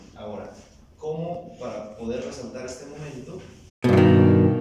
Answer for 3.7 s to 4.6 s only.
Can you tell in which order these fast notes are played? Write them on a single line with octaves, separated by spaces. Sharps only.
B2 G2 E3 D#3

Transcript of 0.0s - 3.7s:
Ahora, ¿cómo para poder resaltar este momento?